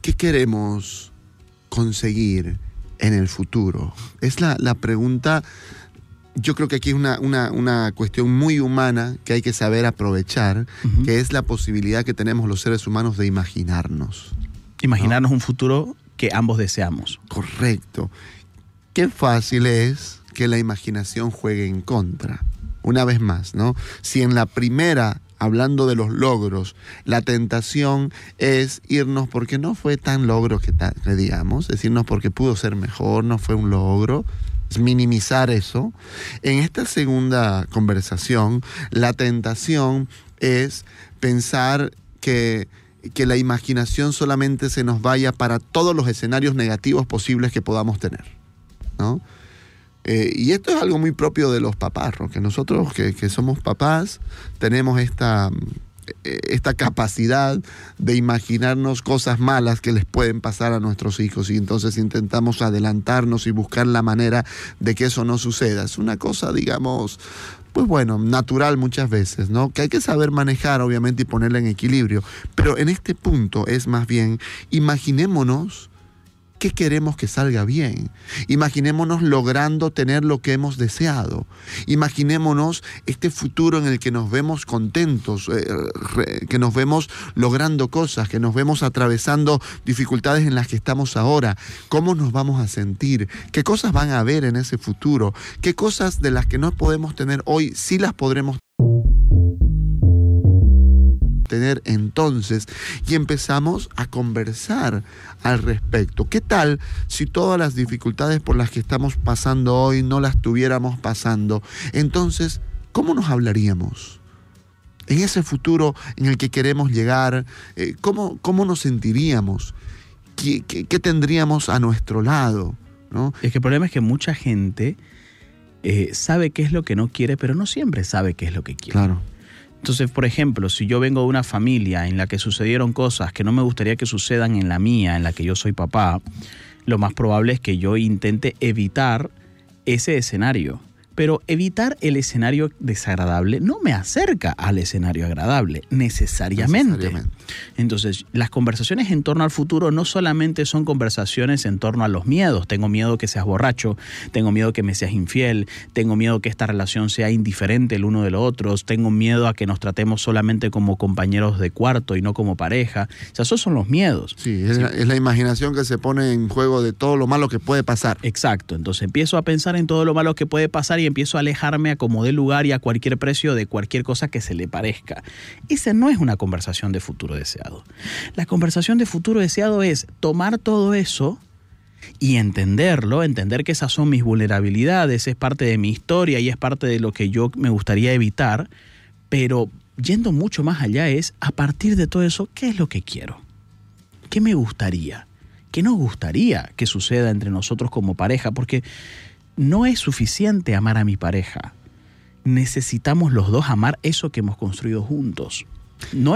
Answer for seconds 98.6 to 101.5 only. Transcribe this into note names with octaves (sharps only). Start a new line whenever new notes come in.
A#2
F1
F2
G#1
F2
F#2
C2
F#1